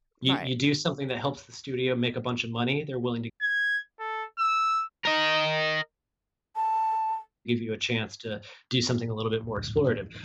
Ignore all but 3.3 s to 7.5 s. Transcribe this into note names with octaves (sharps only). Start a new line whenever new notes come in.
G#6
A4
E6
A#4 D#5
A5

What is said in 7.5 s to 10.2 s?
give you a chance to do something a little bit more explorative.